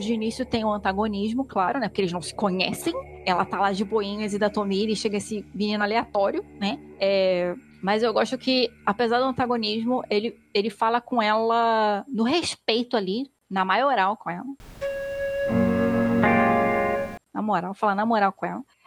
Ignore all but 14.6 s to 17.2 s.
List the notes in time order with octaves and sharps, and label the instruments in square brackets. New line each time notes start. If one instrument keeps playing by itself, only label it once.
[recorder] C#5
[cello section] F#2 A#2
[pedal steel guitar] G#3 F4 G4